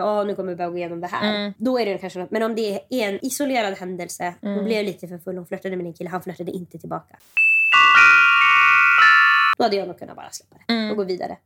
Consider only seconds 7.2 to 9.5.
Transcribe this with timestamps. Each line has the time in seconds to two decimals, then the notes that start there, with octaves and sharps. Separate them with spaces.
7.37 E7
7.72 C#6 D6 F#6 B6 F7
7.95 F6 F#6 A#6 D7 D#7
8.41 C#7
8.98 E6 A6